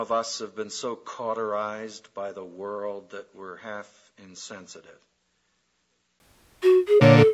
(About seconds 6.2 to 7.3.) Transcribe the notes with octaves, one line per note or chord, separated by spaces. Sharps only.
F#4
G#4
A#2 D3 C#5
A4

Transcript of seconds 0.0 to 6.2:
of us have been so cauterized by the world that we're half insensitive.